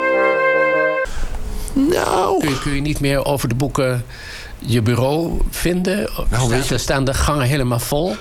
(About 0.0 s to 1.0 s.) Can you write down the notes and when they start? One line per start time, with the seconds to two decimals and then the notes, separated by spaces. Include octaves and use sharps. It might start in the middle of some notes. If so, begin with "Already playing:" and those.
Already playing: C2 C5
0.13 G3
0.32 D#2
0.53 D#2
0.73 D#3